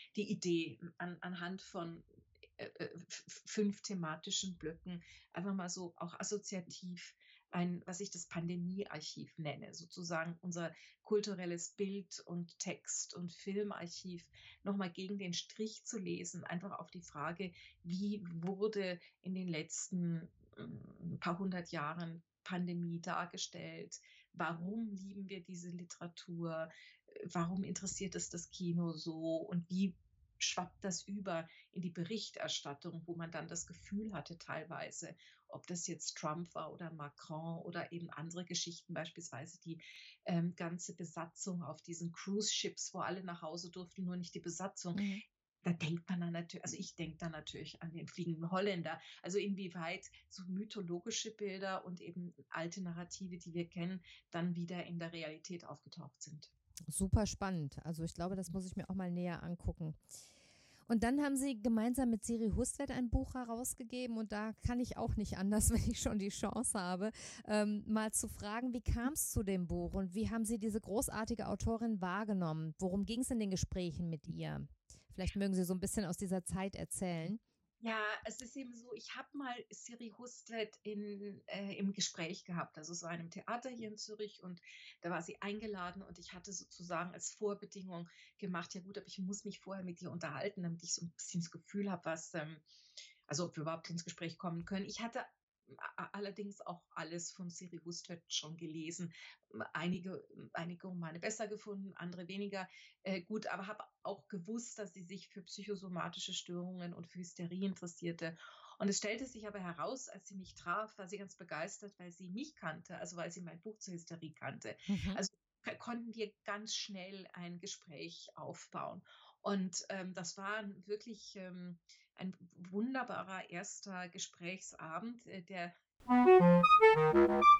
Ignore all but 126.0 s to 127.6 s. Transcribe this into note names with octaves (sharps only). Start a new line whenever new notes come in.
B3
F#4
F3
D#6
A4
D#3
C#2
C#2
D6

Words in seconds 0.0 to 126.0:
die Idee an, anhand von äh, äh fünf thematischen Blöcken, einfach mal so auch assoziativ ein, was ich das Pandemiearchiv nenne, sozusagen unser kulturelles Bild und Text und Filmarchiv nochmal gegen den Strich zu lesen, einfach auf die Frage, wie wurde in den letzten äh, paar hundert Jahren Pandemie dargestellt? Warum lieben wir diese Literatur? Warum interessiert es das Kino so? Und wie schwappt das über in die Berichterstattung, wo man dann das Gefühl hatte teilweise, ob das jetzt Trump war oder Macron oder eben andere Geschichten, beispielsweise die ähm, ganze Besatzung auf diesen Cruise-Ships, wo alle nach Hause durften, nur nicht die Besatzung. Mhm. Da denkt man dann natürlich, also ich denke dann natürlich an den fliegenden Holländer. Also inwieweit so mythologische Bilder und eben alte Narrative, die wir kennen, dann wieder in der Realität aufgetaucht sind. Super spannend. Also ich glaube, das muss ich mir auch mal näher angucken. Und dann haben Sie gemeinsam mit Siri Hustvedt ein Buch herausgegeben und da kann ich auch nicht anders, wenn ich schon die Chance habe, ähm, mal zu fragen, wie kam es zu dem Buch und wie haben Sie diese großartige Autorin wahrgenommen? Worum ging es in den Gesprächen mit ihr? Vielleicht mögen Sie so ein bisschen aus dieser Zeit erzählen. Ja, es ist eben so, ich habe mal Siri Hustvedt in, äh, im Gespräch gehabt. Also es war in einem Theater hier in Zürich und da war sie eingeladen und ich hatte sozusagen als Vorbedingung gemacht, ja gut, aber ich muss mich vorher mit ihr unterhalten, damit ich so ein bisschen das Gefühl habe, was, ähm, also ob wir überhaupt ins Gespräch kommen können. Ich hatte allerdings auch alles von Siri Hustvedt schon gelesen. Einige, einige Romane besser gefunden, andere weniger äh, gut, aber habe auch gewusst, dass sie sich für psychosomatische Störungen und für Hysterie interessierte. Und es stellte sich aber heraus, als sie mich traf, war sie ganz begeistert, weil sie mich kannte, also weil sie mein Buch zur Hysterie kannte. Mhm. Also konnten wir ganz schnell ein Gespräch aufbauen. Und ähm, das war wirklich ähm, ein wunderbarer erster Gesprächsabend, äh, der